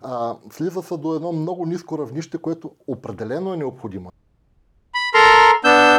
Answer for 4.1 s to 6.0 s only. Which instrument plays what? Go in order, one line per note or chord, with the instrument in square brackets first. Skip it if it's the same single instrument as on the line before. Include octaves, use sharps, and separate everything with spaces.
[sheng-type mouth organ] B5
A4 A#4 A#5 C6
B3 D4 E6 G6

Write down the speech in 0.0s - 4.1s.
слиза се до едно много ниско равнище, което определено е необходимо.